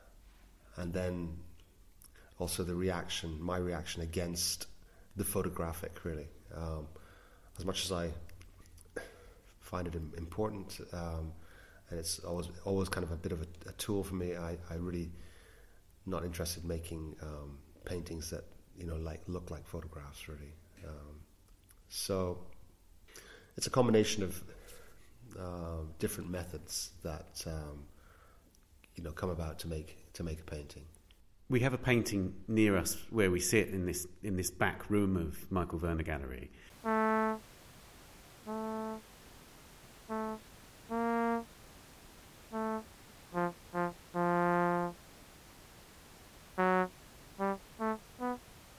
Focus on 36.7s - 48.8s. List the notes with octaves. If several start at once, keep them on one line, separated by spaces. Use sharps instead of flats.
A3
A3
A3
A#3
A3
F3
F3
F3
F#3
G3
A3
B3